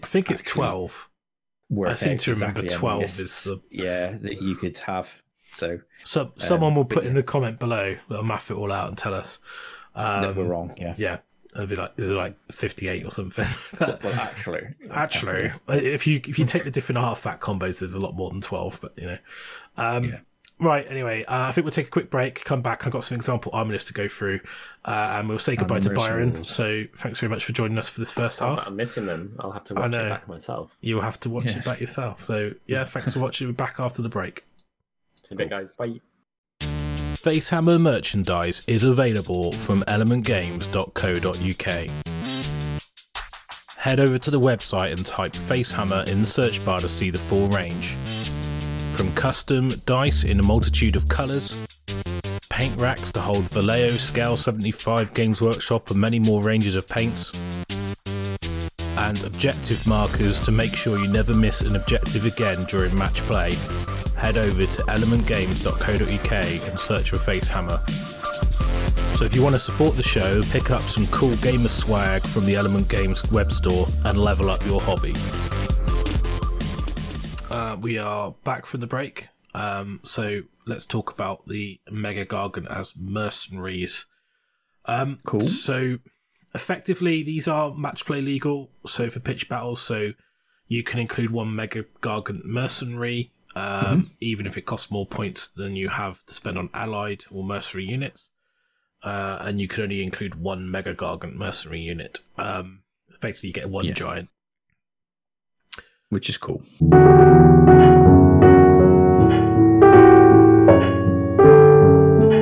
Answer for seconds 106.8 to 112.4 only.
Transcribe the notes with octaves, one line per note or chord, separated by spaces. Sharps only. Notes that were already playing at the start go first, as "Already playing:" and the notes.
Already playing: E2 D3
D3 F#4
G4
F#4
E2
C#3 F#4
F#2
F#2 F#4
F#3
A2
A2
G4
A2 F#4
A2
F#2 C#5
F#2
G4
D3 A4
F#2
A3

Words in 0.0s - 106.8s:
i think it's 12 work I seem to remember exactly 12 many is the- yeah that you could have. So so someone will put in the comment below they'll math it all out and tell us um, that we're wrong. Yeah. yeah it'll be like is it like 58 or something Well, actually, Actually, if you if you take the different artifact combos, there's a lot more than twelve. But you know, um, Yeah. Right. Anyway, uh, I think we'll take a quick break. Come back. I've got some example army lists to go through, uh, and we'll say goodbye to Byron. mercenaries. So thanks very much for joining us for this first Sad that half. I'm missing them. I'll have to watch it back myself. You'll have to watch Yeah. it back yourself. So yeah, thanks for watching. We're back after the break. See you bit, guys. Bye. Facehammer merchandise is available from elementgames.co.uk. Head over to the website and type Facehammer in the search bar to see the full range. From custom dice in a multitude of colours, paint racks to hold Vallejo, Scale 75, Games Workshop, and many more ranges of paints, and objective markers to make sure you never miss an objective again during match play head over to elementgames.co.uk and search for Facehammer. So if you want to support the show, pick up some cool gamer swag from the Element Games web store and level up your hobby. Uh, we are back from the break. Um, so let's talk about the Mega Gargant as mercenaries. Um, Cool. So effectively, these are match play legal. So for pitch battles, so you can include one Mega Gargant mercenary, um, even if it costs more points than you have to spend on allied or mercenary units. Uh, and you can only include one Mega Gargant mercenary unit. Um, effectively, you get one Yeah. giant. Which is cool.